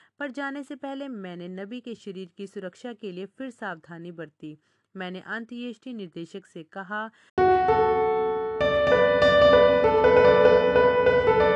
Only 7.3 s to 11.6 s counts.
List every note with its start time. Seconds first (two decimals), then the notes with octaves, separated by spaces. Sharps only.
7.38 F#4
7.68 A4
8.61 D5
8.87 D5
8.92 B4
9.22 D5
9.41 D5
9.53 B4
9.84 A4
10.04 B4
10.17 B4
10.25 D5
10.45 B4
10.76 B4
11.06 B4
11.27 A4
11.40 D5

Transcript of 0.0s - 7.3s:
पर जाने से पहले मैंने नबी के शरीर की सुरक्षा के लिए फिर सावधानी बरती। मैंने अंत्येष्टि निर्देशक से कहा